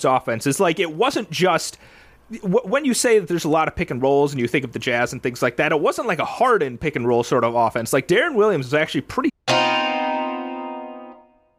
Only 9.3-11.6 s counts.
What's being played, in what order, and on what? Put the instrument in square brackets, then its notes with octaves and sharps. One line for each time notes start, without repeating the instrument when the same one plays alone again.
[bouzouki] B3 C4 D#4 F4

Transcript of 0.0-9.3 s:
offense is like it wasn't just when you say that there's a lot of pick and rolls and you think of the Jazz and things like that, it wasn't like a hardened pick and roll sort of offense. Like Deron Williams was actually pretty